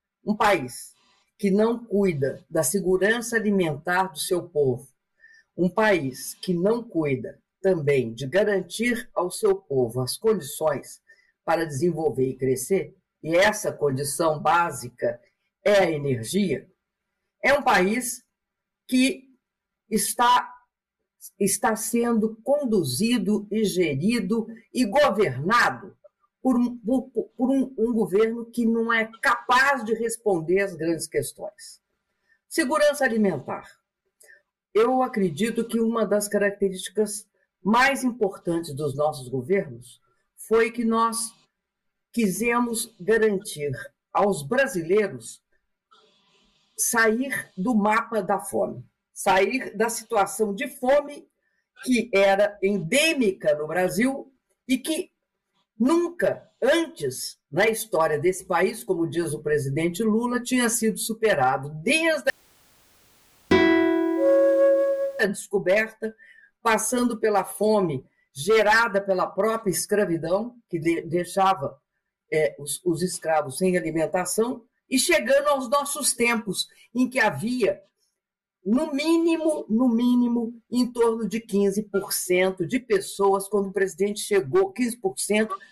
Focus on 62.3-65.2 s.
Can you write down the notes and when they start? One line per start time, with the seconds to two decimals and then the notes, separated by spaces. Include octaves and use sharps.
63.51 E4 F#4
64.18 C#5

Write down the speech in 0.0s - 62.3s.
um país que não cuida da segurança alimentar do seu povo, um país que não cuida também de garantir ao seu povo as condições para desenvolver e crescer, e essa condição básica é a energia, é um país que está, está sendo conduzido e gerido e governado por, um, por, um, um governo que não é capaz de responder às grandes questões. Segurança alimentar. Eu acredito que uma das características mais importantes dos nossos governos foi que nós quisemos garantir aos brasileiros sair do mapa da fome, sair da situação de fome que era endêmica no Brasil e que nunca antes na história desse país, como diz o presidente Lula, tinha sido superado, desde